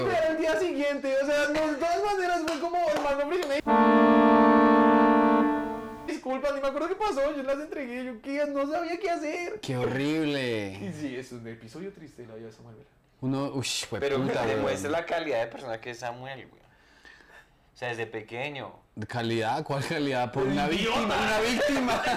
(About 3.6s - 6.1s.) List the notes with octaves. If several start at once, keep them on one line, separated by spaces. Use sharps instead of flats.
A3 A#3 D4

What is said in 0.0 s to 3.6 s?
golpear el día siguiente, o sea, no, de todas maneras fue como, hermano, hombre, me